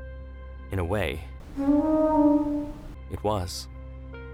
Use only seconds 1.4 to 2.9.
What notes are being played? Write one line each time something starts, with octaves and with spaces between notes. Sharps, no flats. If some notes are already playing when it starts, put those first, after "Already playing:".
C#4
D4
D#4
D4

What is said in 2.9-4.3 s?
it was.